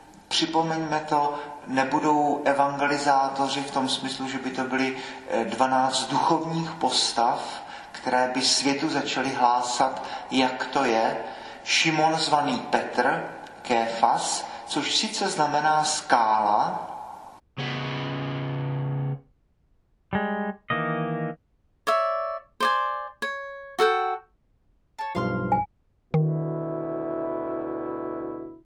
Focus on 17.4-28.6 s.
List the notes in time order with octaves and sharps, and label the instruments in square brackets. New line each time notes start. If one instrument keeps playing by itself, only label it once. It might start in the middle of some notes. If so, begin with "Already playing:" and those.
[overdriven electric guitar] C#3 B3
[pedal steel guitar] G3 G#3
D#3 E3 A#3 D#5
[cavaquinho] C#5 D5 E5
C5 D5 G#5
C#5
F#4 A4 F#5 G5
[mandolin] C#5 A5
[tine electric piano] B1 G2 F3 [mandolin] F5 C6 F6
[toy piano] G#5
[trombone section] D2 B2 E4 [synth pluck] D#3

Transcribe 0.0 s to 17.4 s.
připomeňme to, nebudou evangelizátoři v tom smyslu, že by to byly 12 eh, duchovních postav, které by světu začaly hlásat, jak to je. Šimon zvaný Petr, Kéfas, což sice znamená skála,